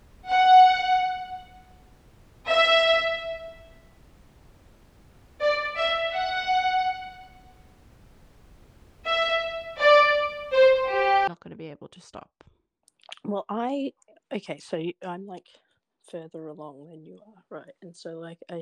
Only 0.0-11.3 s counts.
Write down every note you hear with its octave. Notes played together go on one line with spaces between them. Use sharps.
F#5
E5
D5
E5
F#5
E5
D5
C5
G4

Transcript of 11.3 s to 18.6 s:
not gonna be able to stop. Well, I okay, so I'm like further along than you are, right? And so, like I